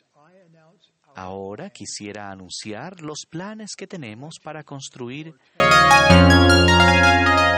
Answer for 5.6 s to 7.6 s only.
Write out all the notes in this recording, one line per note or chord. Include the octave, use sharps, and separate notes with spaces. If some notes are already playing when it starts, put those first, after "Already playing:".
Already playing: D#2 C#3 F3 C#5 D#5 F5
D#5
G#5
F2 F3 C#4 F6
G#6
F6
A#5
F5
G#5
G#5
F5
D#5
D#5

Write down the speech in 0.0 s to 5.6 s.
Ahora quisiera anunciar los planes que tenemos para construir